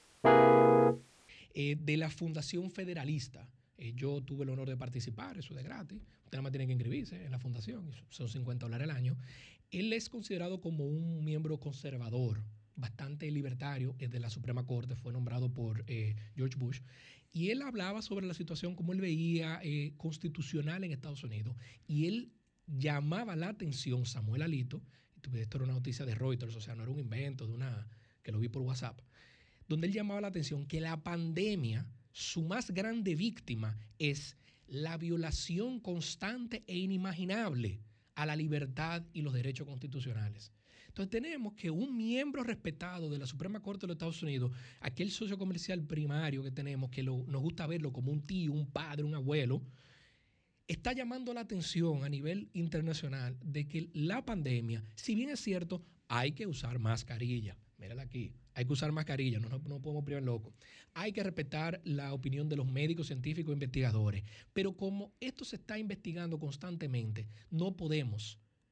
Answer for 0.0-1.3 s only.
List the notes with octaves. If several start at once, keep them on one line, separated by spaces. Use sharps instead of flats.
C3 A#3 E4 G#4 A#4 B4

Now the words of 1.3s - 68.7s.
de la Fundación Federalista. yo tuve el honor de participar, eso es de gratis. Usted nada más tiene que inscribirse en la fundación, son 50 dólares al año. Él es considerado como un miembro conservador, bastante libertario de la Suprema Corte, fue nombrado por eh, George Bush, y él hablaba sobre la situación como él veía eh, constitucional en Estados Unidos, y él llamaba la atención, Samuel Alito, esto era una noticia de Reuters, o sea, no era un invento de una que lo vi por WhatsApp, donde él llamaba la atención que la pandemia, su más grande víctima es la violación constante e inimaginable a la libertad y los derechos constitucionales. Entonces tenemos que un miembro respetado de la Suprema Corte de los Estados Unidos, aquel socio comercial primario que tenemos, que nos gusta verlo como un tío, un padre, un abuelo, está llamando la atención a nivel internacional de que la pandemia, si bien es cierto, hay que usar mascarilla, mírala aquí, hay que usar mascarilla, no, no, podemos privar loco. Hay que respetar la opinión de los médicos, científicos e investigadores. Pero como esto se está investigando constantemente, no podemos